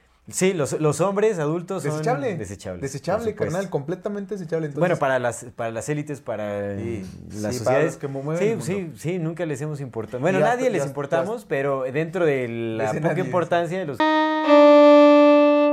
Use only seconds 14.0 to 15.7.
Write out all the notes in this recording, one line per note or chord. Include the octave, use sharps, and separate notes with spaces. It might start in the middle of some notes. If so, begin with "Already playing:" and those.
Already playing: D#4
D4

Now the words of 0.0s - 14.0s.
Sí, los, los hombres adultos son Desechable. desechables. Desechable, carnal. Completamente desechable. Entonces, bueno, para las, para las élites, para Sí, las sí, para sociedades. los que sí, sí, sí, nunca les hemos importado. Bueno, hasta- nadie les hasta- importamos, pero dentro de la poca nadie, importancia de los